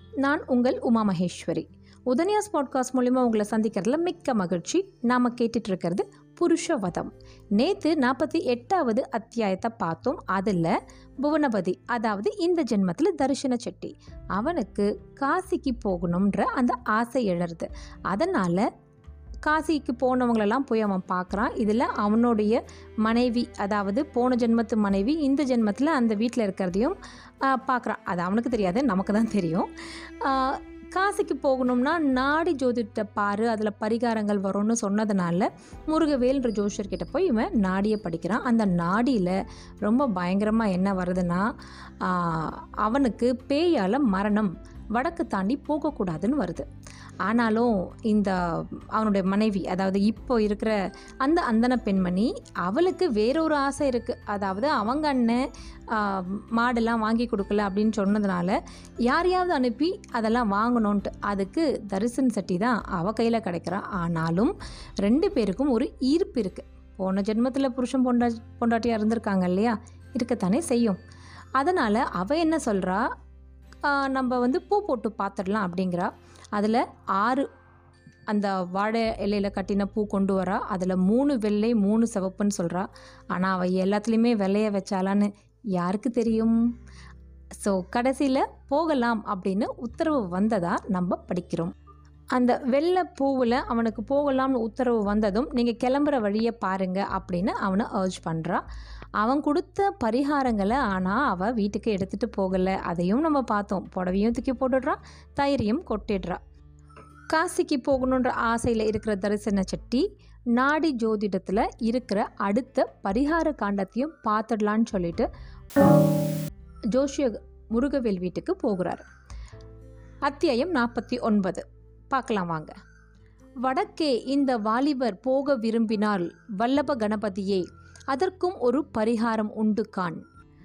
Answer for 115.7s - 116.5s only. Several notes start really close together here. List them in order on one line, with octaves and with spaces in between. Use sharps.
C#4 G3 D#3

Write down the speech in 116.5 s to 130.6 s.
ஜோஷிய முருகவேல் வீட்டுக்கு போகிறார். அத்தியாயம் நாற்பத்தி ஒன்பது. பார்க்கலாம் வாங்க. வடக்கே இந்த வாலிபர் போக விரும்பினால் வல்லப கணபதியே. அதற்கும் ஒரு பரிகாரம் உண்டு கான்